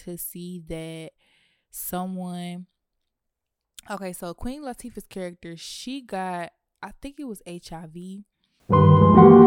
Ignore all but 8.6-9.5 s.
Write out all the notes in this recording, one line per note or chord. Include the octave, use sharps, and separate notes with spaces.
D2 G2 D#3 B4 C6
D#2 F3 G#3
E3 A#3 F#4 G4 F#5 C6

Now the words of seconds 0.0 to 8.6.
to see that someone. Okay, so Queen Latifah's character, she got, I think it was HIV